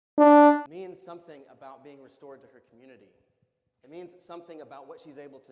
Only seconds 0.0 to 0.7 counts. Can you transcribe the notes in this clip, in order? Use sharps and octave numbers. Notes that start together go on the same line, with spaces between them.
D4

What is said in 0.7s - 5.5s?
means something about being restored to her community. It means something about what she's able to